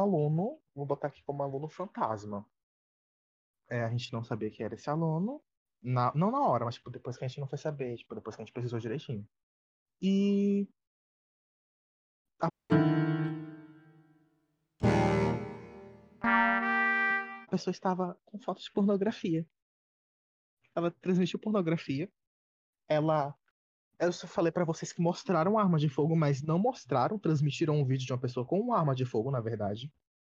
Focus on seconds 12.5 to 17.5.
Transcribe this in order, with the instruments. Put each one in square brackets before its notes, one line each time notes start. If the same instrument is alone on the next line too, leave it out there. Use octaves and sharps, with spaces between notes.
[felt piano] D3 D#3 E4 A4
[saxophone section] D#2 [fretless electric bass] A#2 [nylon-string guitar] F3 G#3 [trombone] G3
[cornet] G3 [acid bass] A#3
[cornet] G4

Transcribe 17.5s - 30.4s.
pessoa estava com fotos de pornografia. Ela transmitiu pornografia. Ela Eu só falei pra vocês que mostraram arma de fogo, mas não mostraram, transmitiram um vídeo de uma pessoa com uma arma de fogo, na verdade.